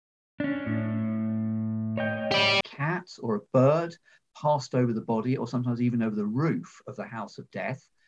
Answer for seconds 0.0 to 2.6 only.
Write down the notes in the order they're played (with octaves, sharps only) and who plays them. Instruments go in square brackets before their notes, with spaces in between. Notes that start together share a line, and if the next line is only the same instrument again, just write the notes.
[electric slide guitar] C#4 D4
A2
C#5 D#5 G5
[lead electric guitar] G4 D5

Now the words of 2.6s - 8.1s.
cat or a bird passed over the body, or sometimes even over the roof of the house of death,